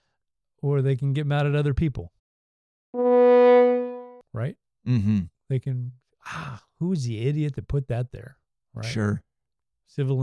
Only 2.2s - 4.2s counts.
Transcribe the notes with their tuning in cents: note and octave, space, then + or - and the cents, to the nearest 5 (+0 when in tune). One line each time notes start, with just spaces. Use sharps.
B3 -5